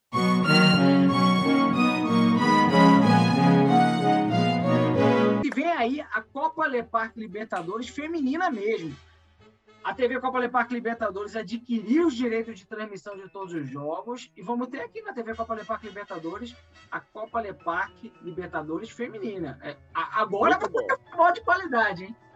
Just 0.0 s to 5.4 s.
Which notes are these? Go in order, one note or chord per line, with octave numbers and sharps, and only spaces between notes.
B2 F#3 B3 C#6
D#3 F#3 A#3 F6
C#3 F#3 C#4
B2 F#3 C#4 C#6
D#3 F#3 A#3 C#4
B2 F#3 B3 D#4 D#6
A#2 F#3 A#3 D#4 C#6
D#3 G#3 B3 B5
C#3 F3 G#3 C#4 B5
A#2 F3 B3 G#5
C#3 F3 G#3 B3
F3 A#3 D#4 F#5
C#3 G#3 D#4
A#2 F3 G#3 B3 F5
B2 A#3 D#4 C#5
A#2 G#3 C#4 B4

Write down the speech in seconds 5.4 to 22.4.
e vem aí a Copa Leparque Libertadores feminina mesmo. A TV Copa Leparque Libertadores adquiriu os direitos de transmissão de todos os jogos e vamos ter aqui na TV Copa Leparque Libertadores a Copa Leparque Libertadores feminina. É, agora vai ter futebol de qualidade, hein?